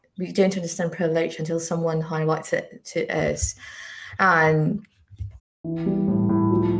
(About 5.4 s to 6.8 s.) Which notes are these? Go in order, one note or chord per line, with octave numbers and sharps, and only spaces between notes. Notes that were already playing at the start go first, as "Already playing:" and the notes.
E3
G3
A2
A2
F3